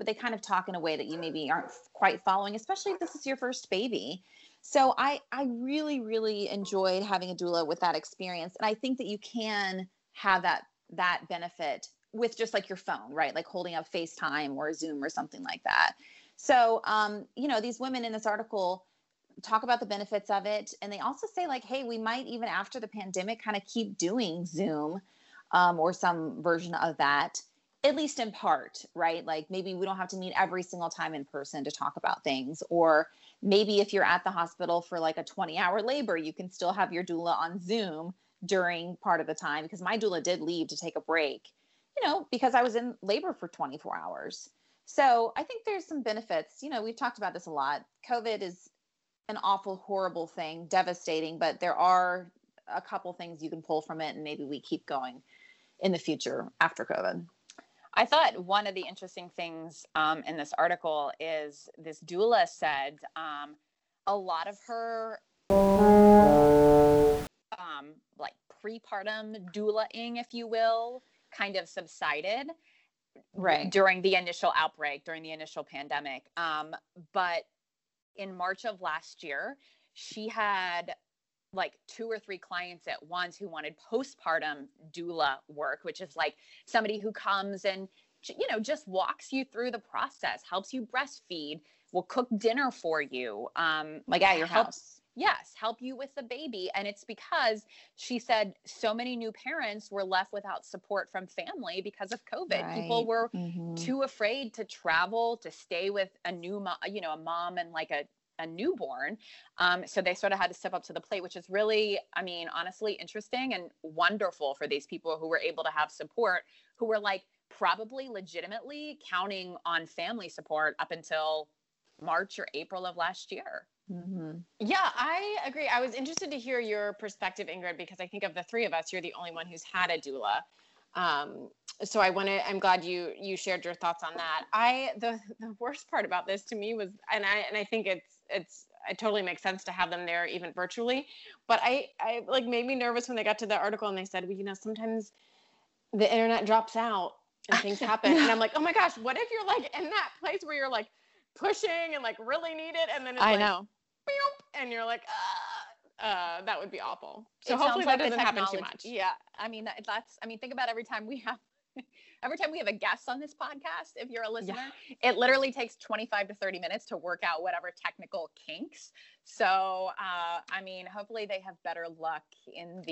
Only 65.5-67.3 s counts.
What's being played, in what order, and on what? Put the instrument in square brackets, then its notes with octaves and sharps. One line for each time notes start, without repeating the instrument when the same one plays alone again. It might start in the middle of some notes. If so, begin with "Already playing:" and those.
Already playing: [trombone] G3
G#3
D3